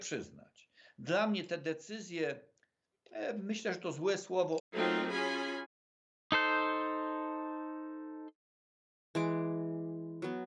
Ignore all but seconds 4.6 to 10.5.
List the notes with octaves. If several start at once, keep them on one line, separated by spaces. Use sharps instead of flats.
F#3 A3 A#3 C4 D#4 F4
C#4 F4 G#4 G#5 B5
D#4 A4 C5 G6
E3 G#3 D6
F#3 B3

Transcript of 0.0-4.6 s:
przyznać. Dla mnie te decyzje, e, myślę, że to złe słowo